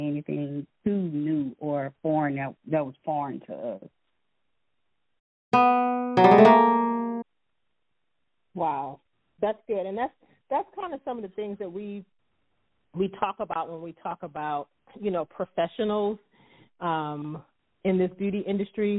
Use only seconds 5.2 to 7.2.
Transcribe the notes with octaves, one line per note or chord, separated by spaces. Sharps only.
B3
F#3
G3
G#3
A3
A#3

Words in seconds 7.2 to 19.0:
Wow, that's good, and that's that's kind of some of the things that we we talk about when we talk about you know professionals um, in this beauty industry.